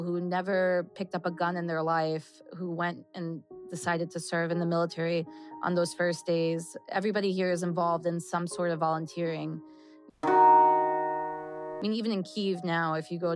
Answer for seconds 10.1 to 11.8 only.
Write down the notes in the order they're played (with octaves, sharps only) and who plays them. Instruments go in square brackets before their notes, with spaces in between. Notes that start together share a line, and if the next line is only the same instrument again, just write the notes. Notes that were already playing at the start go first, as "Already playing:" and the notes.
[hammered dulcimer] D#3 F#4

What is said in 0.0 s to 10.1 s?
who never picked up a gun in their life who went and decided to serve in the military on those first days. Everybody here is involved in some sort of volunteering. I